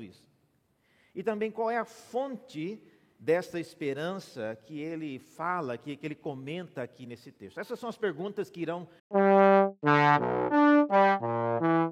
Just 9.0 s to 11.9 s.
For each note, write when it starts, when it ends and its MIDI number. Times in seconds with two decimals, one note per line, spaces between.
9.14 9.64 55
9.84 10.16 50
10.17 10.46 35
10.51 10.80 62
10.90 11.13 55
11.21 11.56 46
11.60 11.83 52